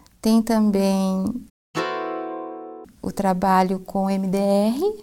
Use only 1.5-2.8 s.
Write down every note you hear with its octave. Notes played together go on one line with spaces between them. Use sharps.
B3 E4 F#4 A4 A#4 C5